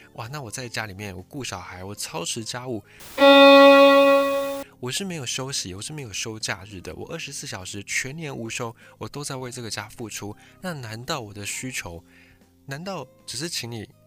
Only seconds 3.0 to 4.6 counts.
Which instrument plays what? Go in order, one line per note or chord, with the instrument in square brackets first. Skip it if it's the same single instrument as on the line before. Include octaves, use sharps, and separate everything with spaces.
[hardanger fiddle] C#4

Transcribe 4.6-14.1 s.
我是没有休息，我是没有休假日的，我二十四小时全年无休，我都在为这个家付出。那难道我的需求，难道只是请你